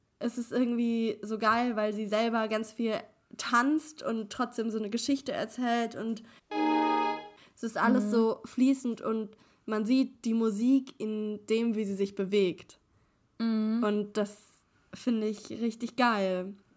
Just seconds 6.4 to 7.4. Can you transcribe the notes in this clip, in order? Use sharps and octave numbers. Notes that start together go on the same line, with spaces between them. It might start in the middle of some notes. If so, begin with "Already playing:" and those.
D#2 D#4 G#4